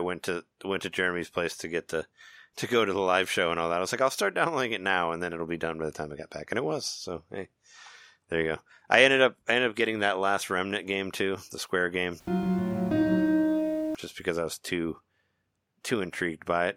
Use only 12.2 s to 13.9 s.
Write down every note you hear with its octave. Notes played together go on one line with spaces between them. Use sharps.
F#3 F4
F#3
A2
F#3
F#3 D#4
F#3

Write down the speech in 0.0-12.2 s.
went to went to Jeremy's place to get to to go to the live show and all that. I was like, I'll start downloading it now, and then it'll be done by the time I got back, and it was. So hey, there you go. I ended up I ended up getting that last Remnant game too, the Square game,